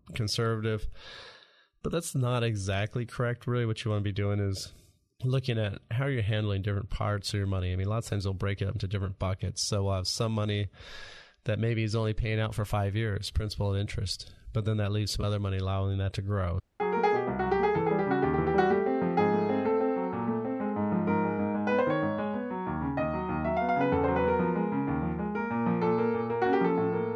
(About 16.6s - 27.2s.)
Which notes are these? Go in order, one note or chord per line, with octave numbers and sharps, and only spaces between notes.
F#3 G#4
A3 A#4
G#4
B2 G4
C2
F#3 F#4
G4
A3 G#4
E3 A4
G3 G#4
G4
C#3 F#4
D#2 G4
G4
E3
G4
G3 F#4
A3 G4
C4
F3
G#2 G#4
A3
C4
A3 A4
C4
F#3
A#2
A3
C4
G#3
G#2
F3
G#2 A#4
G#3
G#2
G#3
B3 B4
C5
D#3 C#5
G#2
G#3
B3
F#3
D#2
C#3
D#2 D#5
F#3
D#2
F#3 E5
F5
B3
F5
C#3 B4
E2 A4
F#3 C5
B4
B3 A#4
F3
G#3
C#3
D#2
F3
G#3
A#3 A#4
A#2
F3
A#2 A4
A#3
A#2
A#3
C#4 F#4
G4
F3 A4
A2
A#3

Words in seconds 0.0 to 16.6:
conservative. But that's not exactly correct. Really, what you want to be doing is looking at how you're handling different parts of your money. I mean, a lot of times they'll break it up into different buckets. So we'll have some money that maybe is only paying out for five years, principal and interest, but then that leaves some other money allowing that to grow.